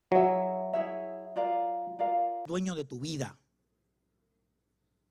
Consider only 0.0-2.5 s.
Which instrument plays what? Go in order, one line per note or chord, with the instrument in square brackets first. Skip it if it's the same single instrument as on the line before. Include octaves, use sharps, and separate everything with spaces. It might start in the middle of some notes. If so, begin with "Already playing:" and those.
[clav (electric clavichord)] F#3 [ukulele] E4 G#4 C#5 E5
[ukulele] E4 G#4 C#5 E5
F4 A#4 D5 F5
F4 A#4 D5 F5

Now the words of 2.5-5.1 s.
dueño de tu vida.